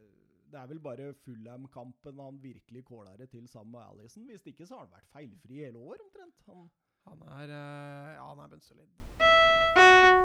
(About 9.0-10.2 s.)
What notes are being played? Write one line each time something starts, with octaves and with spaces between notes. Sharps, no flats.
E5
F#4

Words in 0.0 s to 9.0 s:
det er vel bare Fullham-kampen han virkelig kåla det til sammen med Alison. Hvis ikke så har han vært feilfri hele år, omtrent. Han han er, eh, ja, han er bunnsolid.